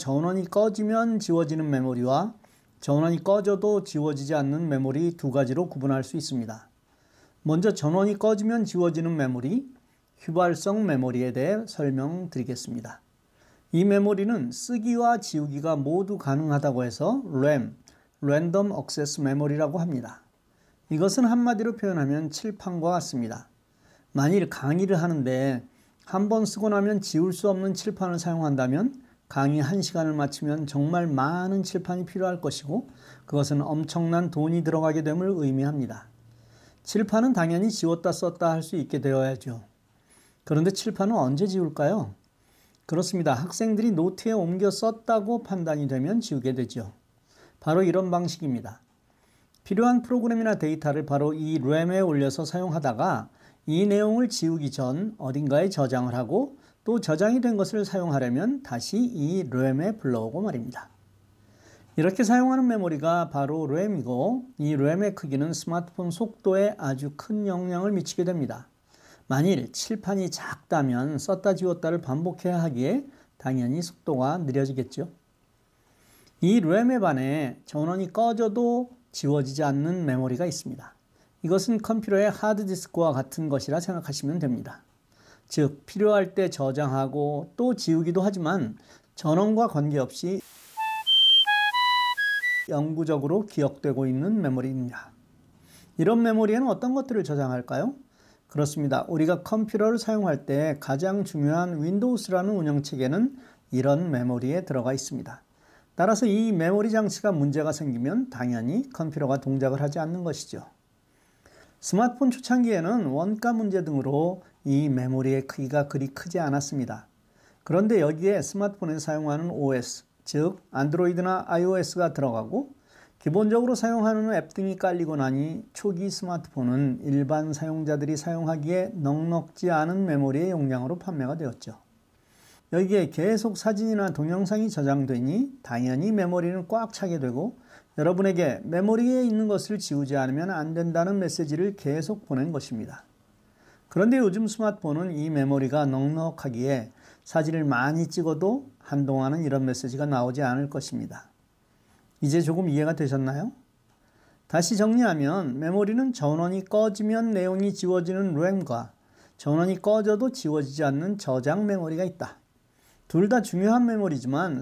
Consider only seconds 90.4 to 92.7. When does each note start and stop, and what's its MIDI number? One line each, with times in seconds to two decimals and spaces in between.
90.77 91.01 81
91.07 91.44 103
91.46 91.72 80
91.73 92.13 83
92.18 92.41 92
92.42 92.60 95